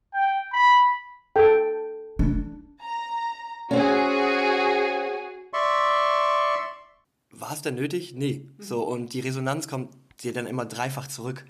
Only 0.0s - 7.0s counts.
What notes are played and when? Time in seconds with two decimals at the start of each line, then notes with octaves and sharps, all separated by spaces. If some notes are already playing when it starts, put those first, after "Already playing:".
0.14 G5
0.52 B5
1.36 A4 G5
2.19 D4
2.81 A#5
3.71 C4 C#4 F#4 G#4
5.53 D5 E5 C6 C#6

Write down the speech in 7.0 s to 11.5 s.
war es denn nötig? Nee. Mhm. So, und die Resonanz kommt sie dann immer dreifach zurück.